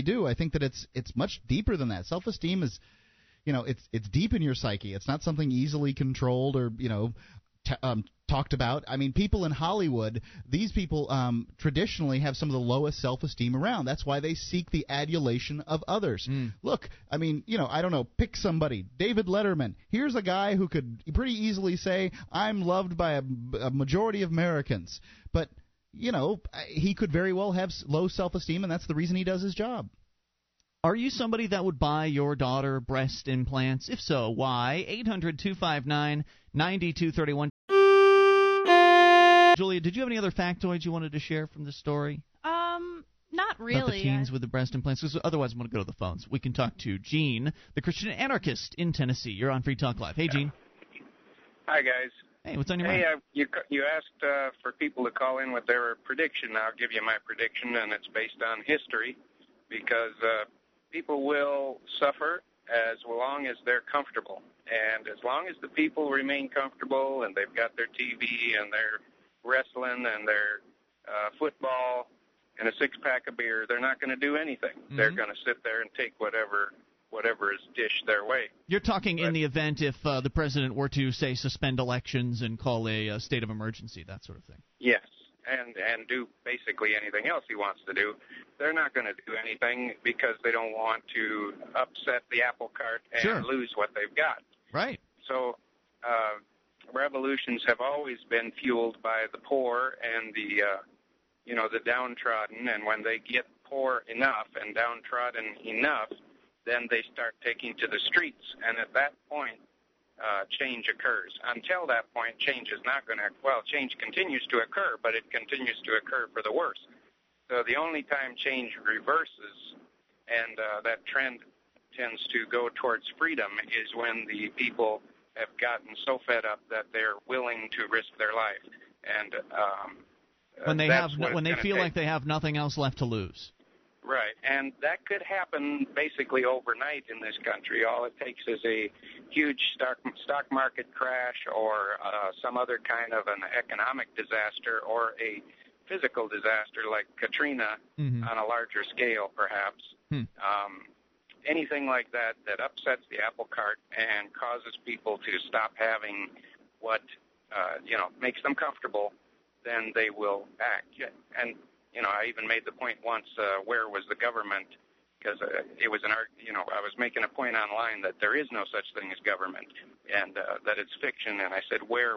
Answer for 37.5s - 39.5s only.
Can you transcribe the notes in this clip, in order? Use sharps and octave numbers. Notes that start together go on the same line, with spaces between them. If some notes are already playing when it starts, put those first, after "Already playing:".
G4
F4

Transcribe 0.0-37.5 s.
do. I think that it's it's much deeper than that. Self-esteem is, you know, it's it's deep in your psyche. It's not something easily controlled or you know. T- um, talked about. I mean, people in Hollywood, these people um, traditionally have some of the lowest self-esteem around. That's why they seek the adulation of others. Look, I mean, you know, I don't know, pick somebody. David Letterman. Here's a guy who could pretty easily say, "I'm loved by a, a majority of Americans," but you know, he could very well have low self-esteem, and that's the reason he does his job. Are you somebody that would buy your daughter breast implants? If so, why? 800 259 9231.